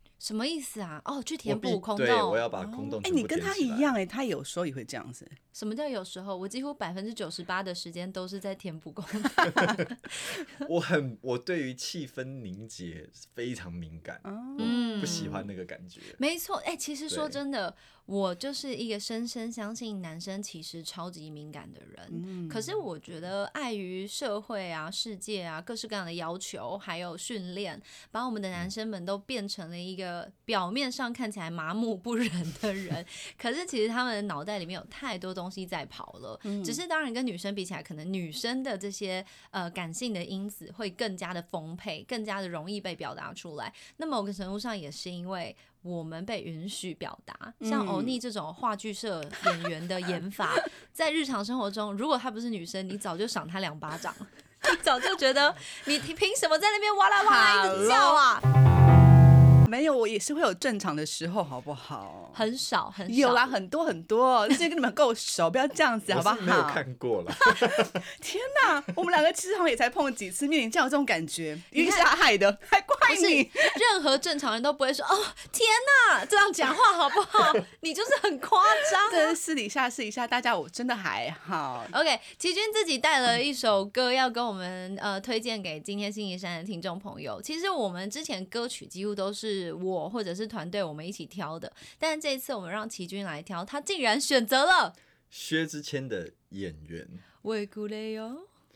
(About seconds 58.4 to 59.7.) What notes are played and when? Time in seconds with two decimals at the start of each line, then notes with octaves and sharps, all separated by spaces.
58.43 C3
58.54 C3
58.65 F2
58.77 C3
58.88 E2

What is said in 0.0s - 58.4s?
什么意思啊？哦，去填补空对，洞。我要把空洞哎、你跟他一样哎、他有时候也会这样子。什么叫有时候？我几乎百分之九十八的时间都是在填补空洞。我很，我对于气氛凝结非常敏感，嗯不喜欢那个感觉。没错，哎、其实说真的，我就是一个深深相信男生其实超级敏感的人。可是我觉得，碍于社会啊、世界啊各式各样的要求，还有训练，把我们的男生们都变成了一个表面上看起来麻木不仁的人。可是其实他们的脑袋里面有太多东西在跑了。只是当然跟女生比起来，可能女生的这些呃感性的因子会更加的丰沛，更加的容易被表达出来。那某个程度上也是因为我们被允许表达，像欧尼这种话剧社演员的演法，在日常生活中，如果她不是女生，你早就赏她两巴掌，你早就觉得你凭什么在那边哇啦哇啦一直叫啊？